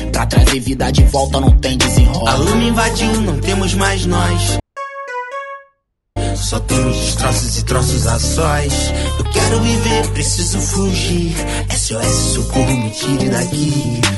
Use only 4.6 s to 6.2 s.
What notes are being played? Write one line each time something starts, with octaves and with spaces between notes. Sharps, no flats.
C#5
B4
C#5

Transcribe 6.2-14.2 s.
Só temos destroços e troços a sós. Eu quero viver, preciso fugir. SOS, socorro, me tire daqui.